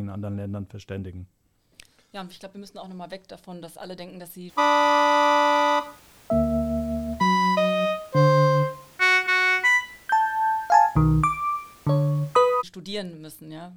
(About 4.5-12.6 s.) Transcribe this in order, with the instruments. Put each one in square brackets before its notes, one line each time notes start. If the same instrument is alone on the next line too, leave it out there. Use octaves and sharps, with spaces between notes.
[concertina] D4 B5 D6 D#6
[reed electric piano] D2 A#3 E5
[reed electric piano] F#3 [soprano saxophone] B5
[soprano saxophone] D#5
[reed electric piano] D3 [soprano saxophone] C5
[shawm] F#4
F#4
B5
[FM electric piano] A5 G6
F5 G#5 A5
B1 D#3
D6
D3 C#5
B4 B5 D#6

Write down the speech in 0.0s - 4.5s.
in anderen Ländern verständigen. Ja, und ich glaube, wir müssen auch nochmal weg davon, dass alle denken, dass sie